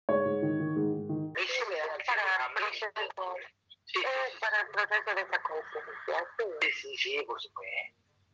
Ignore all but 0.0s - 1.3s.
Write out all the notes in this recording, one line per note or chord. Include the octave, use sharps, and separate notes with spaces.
G#2 C#5
G#2
D#3
D#3
G#2
G#2
D#3